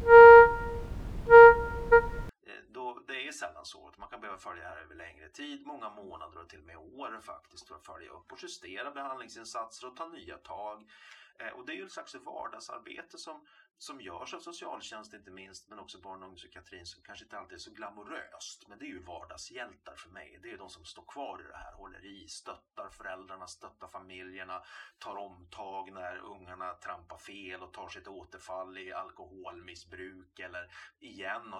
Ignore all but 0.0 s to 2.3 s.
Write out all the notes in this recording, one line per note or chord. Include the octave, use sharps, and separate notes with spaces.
A#4
A#4
A#4